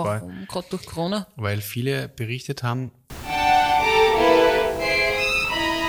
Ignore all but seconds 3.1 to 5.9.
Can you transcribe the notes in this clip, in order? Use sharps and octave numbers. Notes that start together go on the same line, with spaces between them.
D4 F#5 G5 A5
G4 A4 A#5 D6
A#3 E4 G4 A4 B4
G#4 C5 E5 C7 D7
D#6 E6
E4 D#5 A#5 B5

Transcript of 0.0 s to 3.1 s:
Warum? Gerade durch Corona? Weil viele berichtet haben,